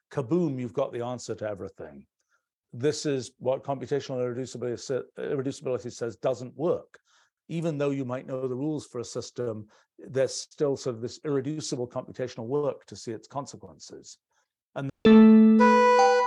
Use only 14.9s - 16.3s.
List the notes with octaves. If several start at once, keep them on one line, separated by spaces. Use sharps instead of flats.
A3 A4
B4
G5